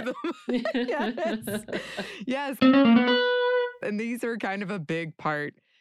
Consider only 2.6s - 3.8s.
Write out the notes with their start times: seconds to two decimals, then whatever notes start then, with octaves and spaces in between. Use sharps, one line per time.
2.62 C4
2.73 C#4
2.85 A#3
2.96 B3
3.07 B4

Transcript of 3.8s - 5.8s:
And these are kind of a big part,